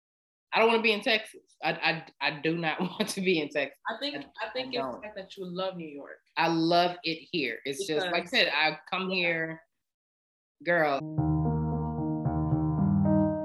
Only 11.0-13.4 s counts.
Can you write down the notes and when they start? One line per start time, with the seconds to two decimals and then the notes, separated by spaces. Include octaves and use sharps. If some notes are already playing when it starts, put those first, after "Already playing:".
Already playing: D#3
11.18 D#2
11.45 A#3
11.72 A#3
11.98 D#3
12.25 D#2
12.51 D#2
12.78 G2
13.05 D#4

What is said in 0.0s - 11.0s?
I don't want to be in Texas. I, I, I do not want to be in Texas. I think I, I think I it's the fact that you love New York. I love it here. It's because, just like I said, I come yeah. here, girl.